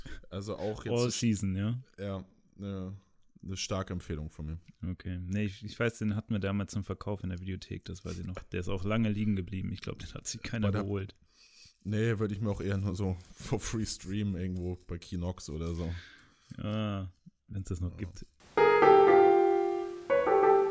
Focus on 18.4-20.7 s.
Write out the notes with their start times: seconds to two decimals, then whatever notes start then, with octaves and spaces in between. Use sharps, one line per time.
18.57 G#4 A#4
18.82 G4 A4
19.07 F4 G4
20.10 B4 C#5
20.26 G4 A4
20.43 G4 A4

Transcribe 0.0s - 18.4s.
also auch All jetzt Season, ja. ja, eine, eine starke Empfehlung von mir. Okay. Nee, ich, ich weiß, den hatten wir damals zum Verkauf in der Videothek, das weiß ich noch. Der ist auch lange liegen geblieben. Ich glaube, den hat sich keiner der- geholt. Nee, würde ich mir auch eher nur so for free streamen irgendwo bei Kinox oder so. Ja, wenn es das noch gibt,